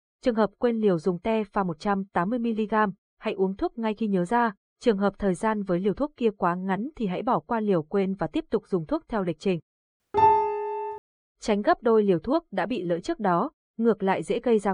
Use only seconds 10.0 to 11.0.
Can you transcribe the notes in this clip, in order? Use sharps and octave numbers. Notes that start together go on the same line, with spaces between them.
G#4 A5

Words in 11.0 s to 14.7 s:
Tránh gấp đôi liều thuốc đã bị lỡ trước đó, ngược lại dễ gây ra